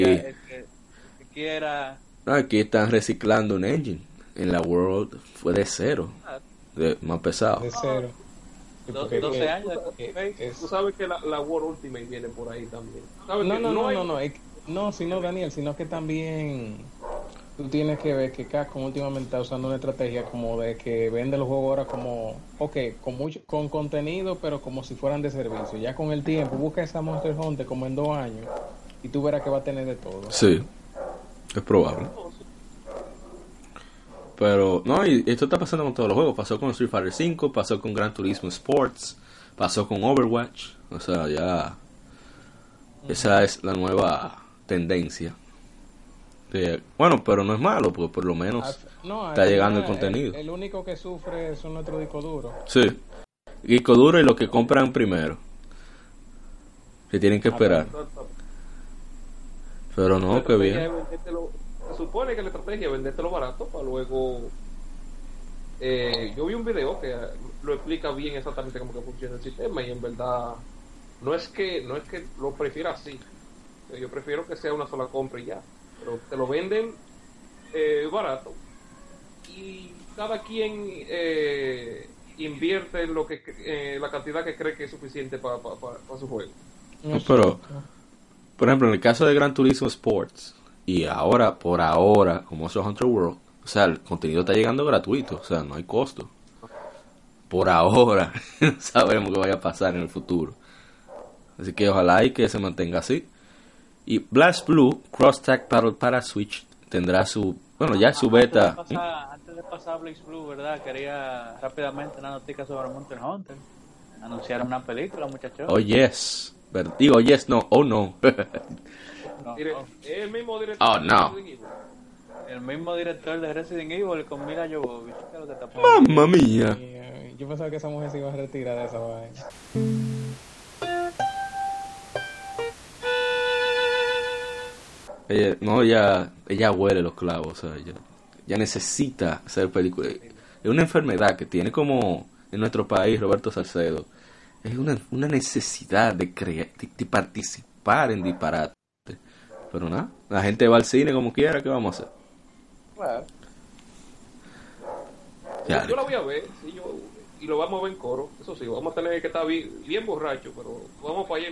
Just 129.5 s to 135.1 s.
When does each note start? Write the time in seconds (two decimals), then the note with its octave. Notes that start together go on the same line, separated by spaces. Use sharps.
129.75 C3 A3
130.82 F4
131.20 G5
132.16 G5
132.59 A#4
133.03 B4 A5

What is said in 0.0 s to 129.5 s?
Que, el que- el que quiera. Aquí están reciclando un engine. En la World fue de cero. De, más pesado. De cero. Sí, do- porque- 12 eh, años es- Tú sabes que la, la World Ultimate viene por ahí también. ¿Sabes No, no, no, hay- no, no, que- no, sino Daniel, sino que también tú tienes que ver que Capcom últimamente está usando una estrategia como de que vende los juegos ahora como, ok, con mucho, con contenido, pero como si fueran de servicio. Ya con el tiempo, busca esa Monster Hunter como en dos años y tú verás que va a tener de todo. Sí, es probable. Pero, no, y esto está pasando con todos los juegos. Pasó con Street Fighter V, pasó con Gran Turismo Sports, pasó con Overwatch. O sea, ya. Esa es la nueva tendencia. Bueno, pero no es malo, porque por lo menos. no, está llegando el contenido. El, único que sufre son nuestros discos duros. Sí. Disco duro y lo que compran primero. que tienen que esperar. Pero no, qué bien. se supone que la estrategia es vendértelo barato para luego. eh, yo vi un video que lo explica bien exactamente cómo que funciona el sistema y en verdad no es que no es que lo prefiera así. Eh, Yo prefiero que sea una sola compra y ya. Pero te lo venden eh, barato y cada quien eh, invierte en lo que eh, la cantidad que cree que es suficiente para su juego. No, pero, por ejemplo, en el caso de Gran Turismo Sports, y ahora, por ahora, como es Hunter World, o sea, el contenido está llegando gratuito, o sea, no hay costo. Por ahora, no sabemos qué vaya a pasar en el futuro. Así que ojalá y que se mantenga así. Y Blast Blue Cross Tag Battle para Switch tendrá su, bueno, ya su beta. Antes de pasar, antes de pasar a Blaze Blue, ¿verdad? Quería rápidamente una noticia sobre Monster Hunter. Anunciaron una película, muchachos. Oh, yes. Pero, digo, yes, no, oh, no. No, no. es el mismo director Oh, de no. Resident Evil. El mismo director de Resident Evil con Mila Jovovich. Mamma mía. Yo pensaba que esa mujer se iba a retirar de esa vaina.